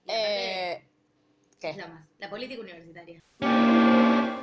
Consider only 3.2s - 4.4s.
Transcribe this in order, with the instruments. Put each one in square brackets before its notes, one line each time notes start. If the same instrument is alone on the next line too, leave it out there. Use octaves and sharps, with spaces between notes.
[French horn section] A#3 [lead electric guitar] C#4 D4 [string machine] E4 C5 [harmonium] G4